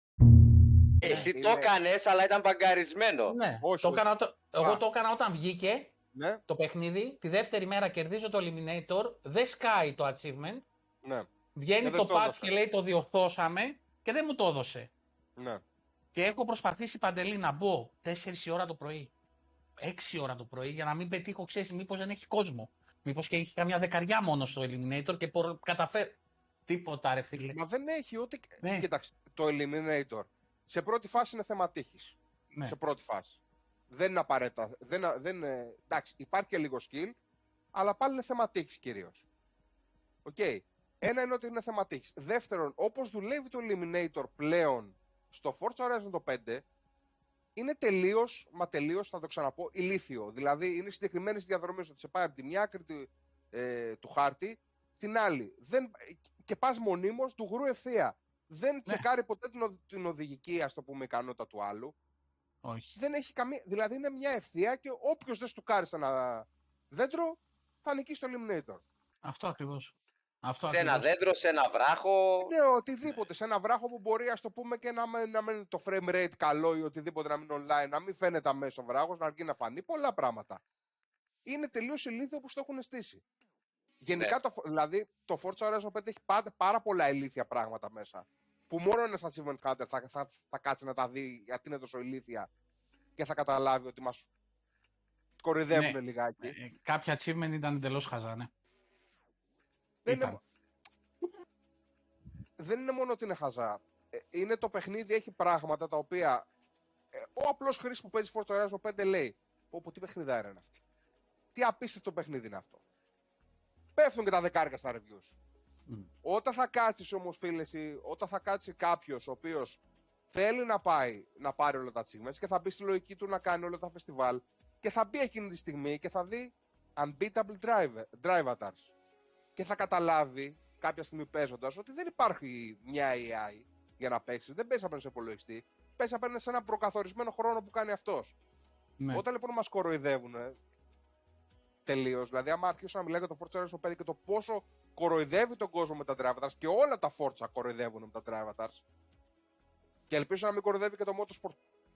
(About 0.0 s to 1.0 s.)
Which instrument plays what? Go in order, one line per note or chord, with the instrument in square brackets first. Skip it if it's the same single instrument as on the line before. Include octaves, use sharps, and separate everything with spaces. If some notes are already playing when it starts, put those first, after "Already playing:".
[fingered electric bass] F1 E2 A#2 A#3